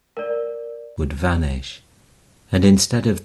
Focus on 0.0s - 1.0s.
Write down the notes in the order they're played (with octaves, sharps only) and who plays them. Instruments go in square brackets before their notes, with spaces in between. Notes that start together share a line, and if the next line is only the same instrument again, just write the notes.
[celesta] A#4 D5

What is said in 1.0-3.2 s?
would vanish, and instead of